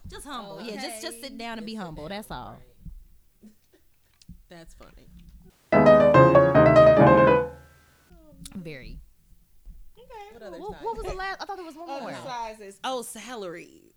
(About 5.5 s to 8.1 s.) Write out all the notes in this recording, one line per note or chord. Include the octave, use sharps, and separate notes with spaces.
D#2 D#3 G#3 B3 D#4 E5
D#5
D5
E2 C#3 F3 C5
C#5
D2 C3 D#3 D#5
E5
D#5
D#5
D#2 C#3 E3 G#3 D5
C5
C5
B4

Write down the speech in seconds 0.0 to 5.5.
just humble. Yeah, just just sit down and be humble. That's all. That's funny.